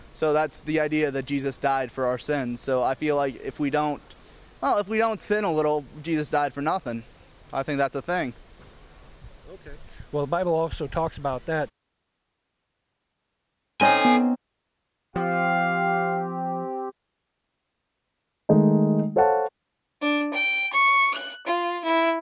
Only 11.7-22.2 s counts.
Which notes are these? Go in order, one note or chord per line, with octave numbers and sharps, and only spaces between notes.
C4 C#4 D#4 A4 G#5
B3
F3 C4 G4 F5
D#3 G#3 A3 D#4
A4 C5 C#5 F5 F#5 A5
D4
G5
C#6
F#6
F4
E4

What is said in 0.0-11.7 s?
So that's the idea that Jesus died for our sins. So I feel like if we don't, well, if we don't sin a little, Jesus died for nothing. I think that's a thing. Okay. Well, the Bible also talks about that.